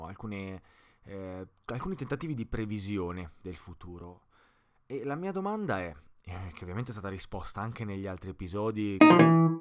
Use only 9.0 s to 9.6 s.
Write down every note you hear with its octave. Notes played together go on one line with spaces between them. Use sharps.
D#4
F3
E3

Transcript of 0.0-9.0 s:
alcune, eh, alcuni tentativi di previsione del futuro. E la mia domanda è, eh, che ovviamente è stata risposta anche negli altri episodi